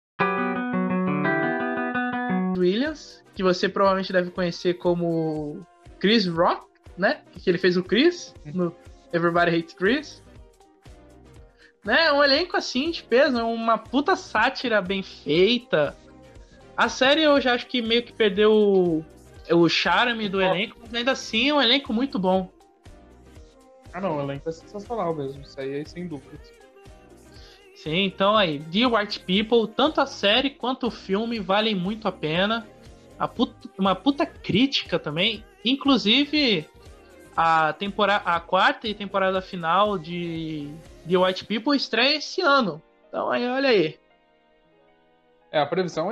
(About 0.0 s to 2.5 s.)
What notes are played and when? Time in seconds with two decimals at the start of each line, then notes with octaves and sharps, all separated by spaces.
0.20 F#3 G4 B4
0.38 B3
0.56 B3
0.73 F#3
0.90 F#3
1.07 D3
1.25 E3 E4 G4
1.43 B3
1.60 B3
1.77 B3
1.95 B3
2.13 B3
2.29 F#3